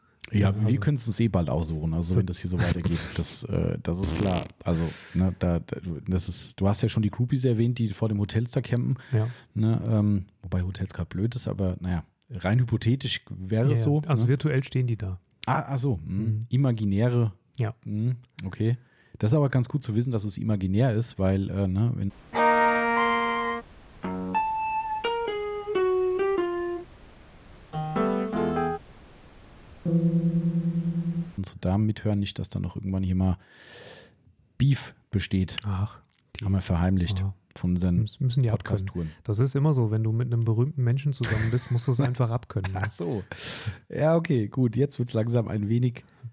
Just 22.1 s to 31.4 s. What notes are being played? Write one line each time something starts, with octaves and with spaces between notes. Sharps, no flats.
A#3 D#4 A#4
C6
F#2
A5
A#4
G#4
F#4
G4
F4
D#3
G3 A3 B3 E6
E2 G#3 F4 A4
G#4 G5
E3 F3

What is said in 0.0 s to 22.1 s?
Ja, Also- wir können es uns eh bald aussuchen, also wenn das hier so weitergeht. Das, äh, das ist klar. Also, ne, da, da, das ist, du hast ja schon die Groupies erwähnt, die vor dem Hotels da campen. Ja. Ne, ähm, wobei Hotels gerade blöd ist, aber naja, rein hypothetisch wäre ja, es so. also ne? virtuell stehen die da. ah, ach so, mh, imaginäre, Ja. mh, okay. Das ist aber ganz gut zu wissen, dass es imaginär ist, weil, äh, ne, wenn